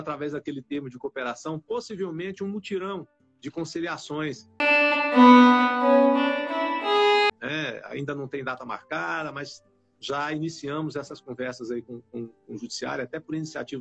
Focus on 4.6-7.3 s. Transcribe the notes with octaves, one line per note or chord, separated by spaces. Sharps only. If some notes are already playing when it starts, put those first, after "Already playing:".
Already playing: D4
B3
C#4
D4
E4
G#4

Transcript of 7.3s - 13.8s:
Né? Ainda não tem data marcada, mas já iniciamos essas conversas aí com, com, com o judiciário, até por iniciativa